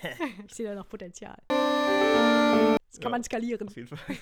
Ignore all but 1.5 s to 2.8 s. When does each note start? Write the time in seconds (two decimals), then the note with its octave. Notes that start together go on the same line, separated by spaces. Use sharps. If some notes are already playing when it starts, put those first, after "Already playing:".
Already playing: C4 D4 C5
1.87 G4
2.01 A4
2.14 A#3 A#4
2.53 A3 A4